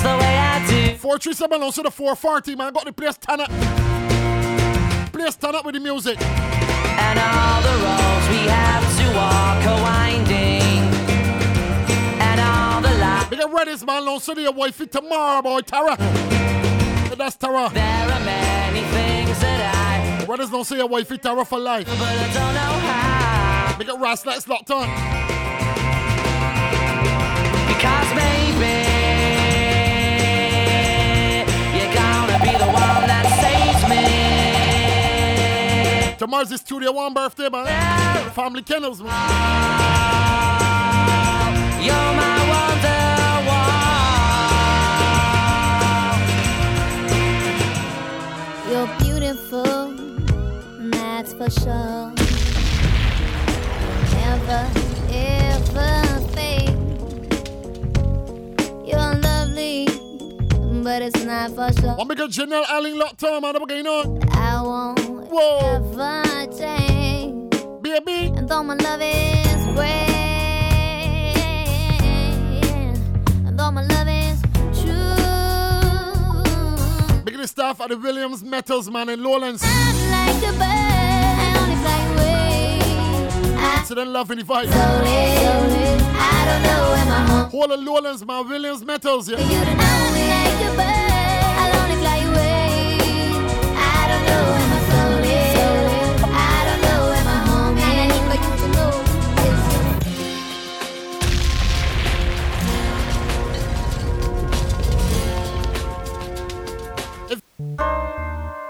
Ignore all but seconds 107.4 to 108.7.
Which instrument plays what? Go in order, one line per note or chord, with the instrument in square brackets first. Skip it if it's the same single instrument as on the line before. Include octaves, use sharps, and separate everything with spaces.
[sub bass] D3
[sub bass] C2 [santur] D4 D#4 C5
[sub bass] D#2